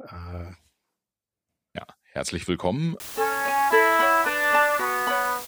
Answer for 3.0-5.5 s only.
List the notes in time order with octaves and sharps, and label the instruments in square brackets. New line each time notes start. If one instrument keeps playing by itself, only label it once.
[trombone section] C#4 [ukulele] A4
[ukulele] C#5 G#5
[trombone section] E4 [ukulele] A4
[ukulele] C#5 F#5 B5
[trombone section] D4 [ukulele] B4
[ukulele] D5 A5
[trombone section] B3 [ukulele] F#4
[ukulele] C#5 F#5 B5